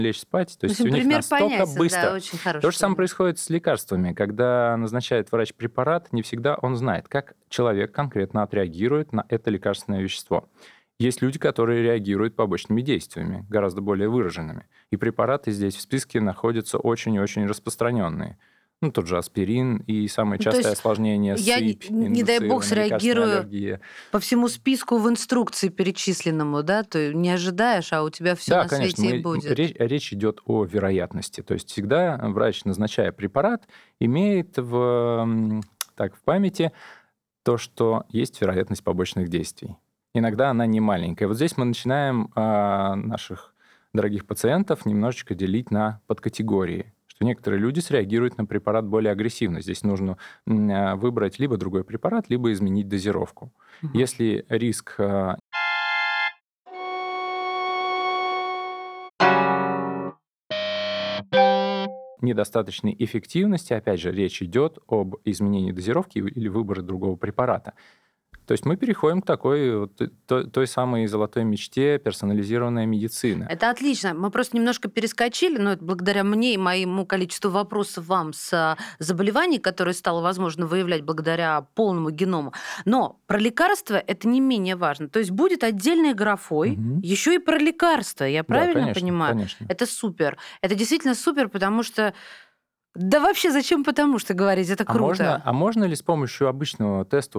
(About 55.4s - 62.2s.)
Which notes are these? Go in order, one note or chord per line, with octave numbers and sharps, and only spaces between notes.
F5 G#5 A5 C6
F#4 C#6
F#2 C#3 F#3 G3 C#4 F#4
G2 D#5
G3 C5 G5